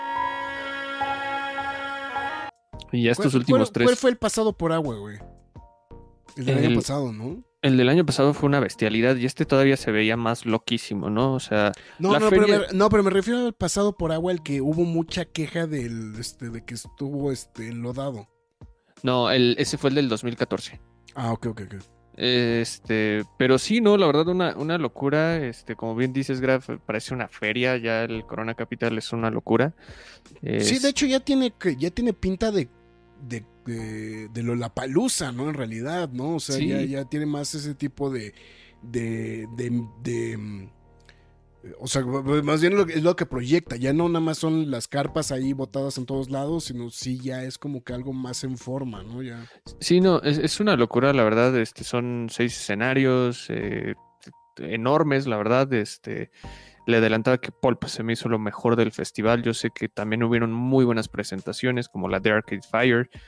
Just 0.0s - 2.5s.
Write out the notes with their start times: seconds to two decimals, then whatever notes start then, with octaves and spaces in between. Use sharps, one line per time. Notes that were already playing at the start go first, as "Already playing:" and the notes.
Already playing: C#4 A#5
0.16 B5
1.01 G#5
1.58 G#5
2.09 B3
2.15 C#4 G#5
2.29 D#4